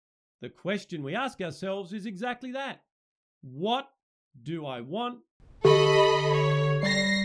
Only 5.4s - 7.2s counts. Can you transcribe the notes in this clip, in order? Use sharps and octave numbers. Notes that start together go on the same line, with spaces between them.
D3 G4 A4 D#5 B5
C#5
G3 A#6 C7